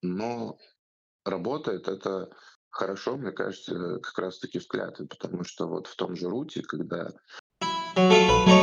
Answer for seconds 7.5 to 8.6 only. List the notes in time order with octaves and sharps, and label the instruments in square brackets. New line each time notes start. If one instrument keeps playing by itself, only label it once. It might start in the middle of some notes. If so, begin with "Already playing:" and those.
[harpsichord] E4
F#3
A3 F4 E5
[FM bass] A#1 [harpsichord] B4
[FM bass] F#3 [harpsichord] A3 D#4 C#5